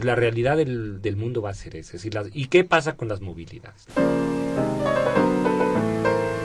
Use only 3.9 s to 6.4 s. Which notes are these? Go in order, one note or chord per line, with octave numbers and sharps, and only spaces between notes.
C#3 F3 A#3 C5 D5
C3 D#3 G#3
D5
C#5 D#5
C5 D5
B4 C#5
D3 F#3 B3 A#4 C5
A4 B4
A4 B4
A2 E3 A3
A#4 C5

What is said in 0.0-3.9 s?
la realidad del, del mundo va a ser esa y qué pasa con las movilidades